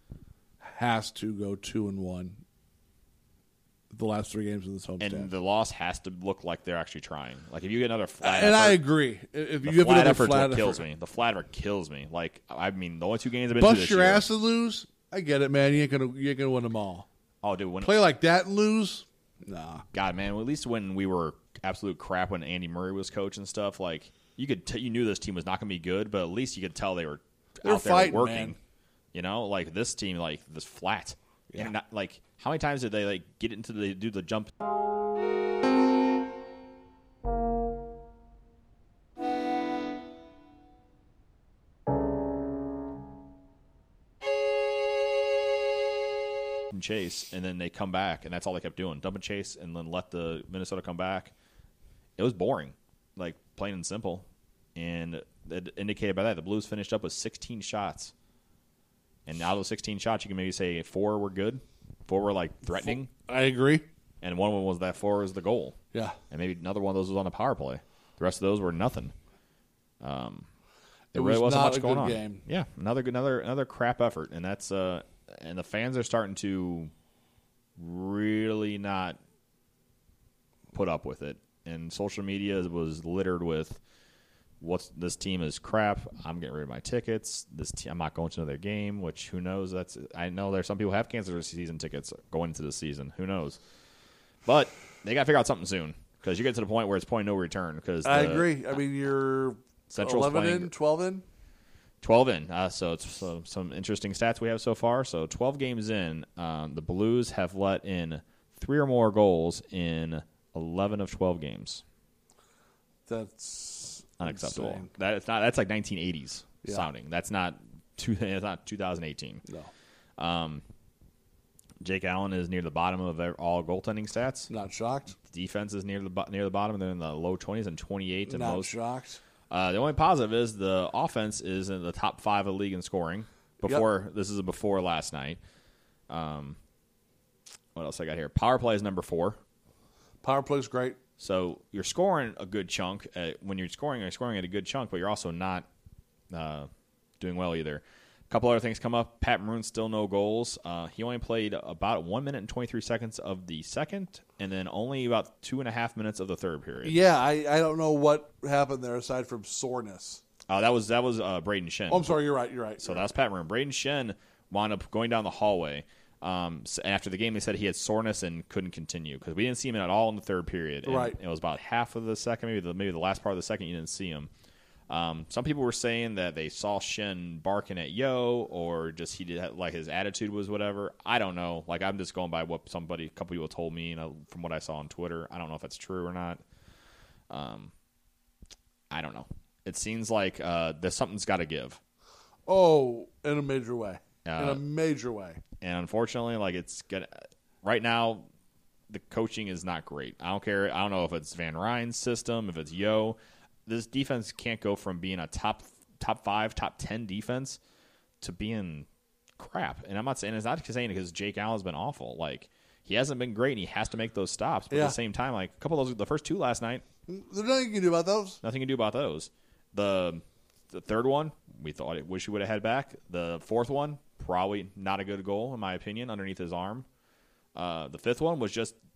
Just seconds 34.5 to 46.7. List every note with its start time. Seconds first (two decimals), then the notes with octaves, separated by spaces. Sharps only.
34.60 G#3 F5
35.17 F#4 A#4
35.63 C4 A5
37.25 F#1 A#3
39.18 D3 B3 E4 F#5
41.87 C2 C#3 A4 B4 D5 G#5
44.22 G#4 C#5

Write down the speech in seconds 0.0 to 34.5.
has to go two and one. The last three games of this home and the loss has to look like they're actually trying. Like if you get another flat, and I agree. If you have flat another effort's flat what kills effort, me. The flat effort kills me. Like I mean, the only two games I've been bust your year. ass and lose. I get it, man. You ain't gonna you ain't gonna win them all. Oh, dude, when Play like that and lose. Nah, God, man, well, at least when we were absolute crap when Andy Murray was coach and stuff, like you could t- you knew this team was not going to be good, but at least you could tell they were They're out there fighting, working. man. You know, like this team, like this flat. Yeah. And not, like how many times did they like get into the do the jump